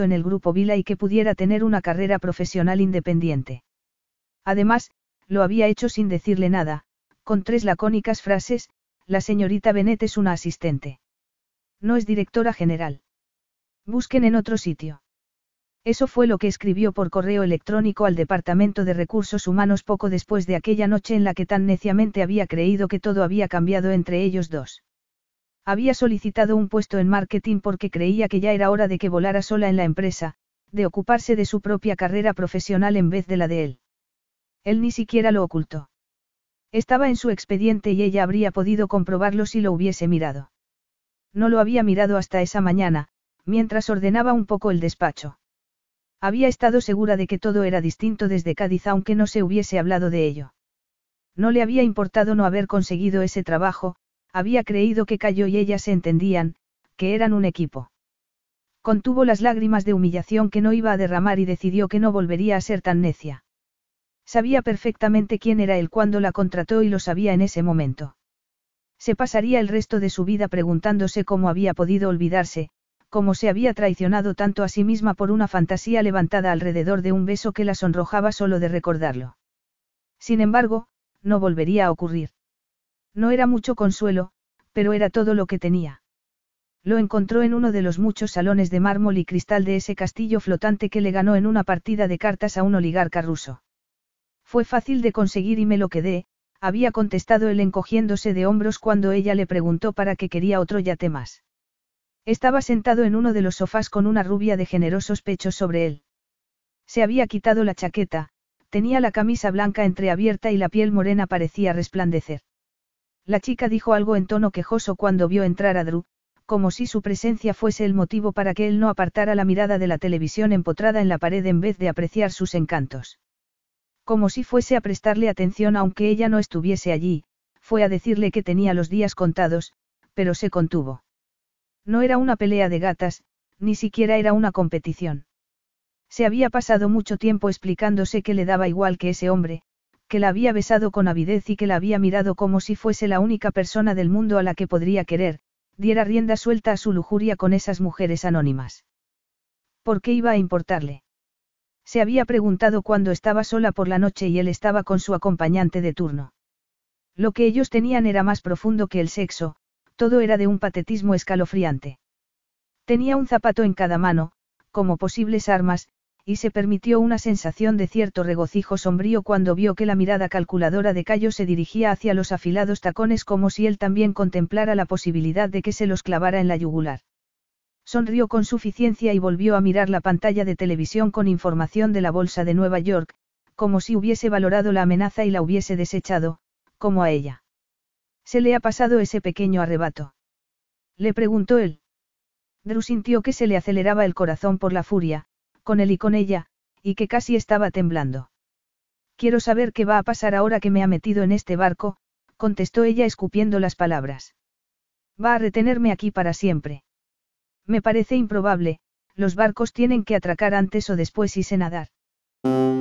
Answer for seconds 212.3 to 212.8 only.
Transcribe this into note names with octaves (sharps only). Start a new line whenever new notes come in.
C3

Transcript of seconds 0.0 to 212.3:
en el grupo Vila y que pudiera tener una carrera profesional independiente. Además, lo había hecho sin decirle nada, con tres lacónicas frases, la señorita Benet es una asistente. No es directora general. Busquen en otro sitio. Eso fue lo que escribió por correo electrónico al Departamento de Recursos Humanos poco después de aquella noche en la que tan neciamente había creído que todo había cambiado entre ellos dos. Había solicitado un puesto en marketing porque creía que ya era hora de que volara sola en la empresa, de ocuparse de su propia carrera profesional en vez de la de él. Él ni siquiera lo ocultó. Estaba en su expediente y ella habría podido comprobarlo si lo hubiese mirado. No lo había mirado hasta esa mañana, mientras ordenaba un poco el despacho. Había estado segura de que todo era distinto desde Cádiz aunque no se hubiese hablado de ello. No le había importado no haber conseguido ese trabajo, había creído que Cayo y ella se entendían, que eran un equipo. Contuvo las lágrimas de humillación que no iba a derramar y decidió que no volvería a ser tan necia. Sabía perfectamente quién era él cuando la contrató y lo sabía en ese momento. Se pasaría el resto de su vida preguntándose cómo había podido olvidarse, cómo se había traicionado tanto a sí misma por una fantasía levantada alrededor de un beso que la sonrojaba solo de recordarlo. Sin embargo, no volvería a ocurrir. No era mucho consuelo, pero era todo lo que tenía. Lo encontró en uno de los muchos salones de mármol y cristal de ese castillo flotante que le ganó en una partida de cartas a un oligarca ruso. Fue fácil de conseguir y me lo quedé, había contestado él encogiéndose de hombros cuando ella le preguntó para qué quería otro yate más. Estaba sentado en uno de los sofás con una rubia de generosos pechos sobre él. Se había quitado la chaqueta, tenía la camisa blanca entreabierta y la piel morena parecía resplandecer. La chica dijo algo en tono quejoso cuando vio entrar a Drew, como si su presencia fuese el motivo para que él no apartara la mirada de la televisión empotrada en la pared en vez de apreciar sus encantos. Como si fuese a prestarle atención aunque ella no estuviese allí, fue a decirle que tenía los días contados, pero se contuvo. No era una pelea de gatas, ni siquiera era una competición. Se había pasado mucho tiempo explicándose que le daba igual que ese hombre, que la había besado con avidez y que la había mirado como si fuese la única persona del mundo a la que podría querer, diera rienda suelta a su lujuria con esas mujeres anónimas. ¿Por qué iba a importarle? Se había preguntado cuando estaba sola por la noche y él estaba con su acompañante de turno. Lo que ellos tenían era más profundo que el sexo, todo era de un patetismo escalofriante. Tenía un zapato en cada mano, como posibles armas, y se permitió una sensación de cierto regocijo sombrío cuando vio que la mirada calculadora de Cayo se dirigía hacia los afilados tacones como si él también contemplara la posibilidad de que se los clavara en la yugular. Sonrió con suficiencia y volvió a mirar la pantalla de televisión con información de la Bolsa de Nueva York, como si hubiese valorado la amenaza y la hubiese desechado, como a ella. Se le ha pasado ese pequeño arrebato. Le preguntó él. Drew sintió que se le aceleraba el corazón por la furia, con él y con ella, y que casi estaba temblando. Quiero saber qué va a pasar ahora que me ha metido en este barco, contestó ella escupiendo las palabras. Va a retenerme aquí para siempre. Me parece improbable, los barcos tienen que atracar antes o después y se nadar.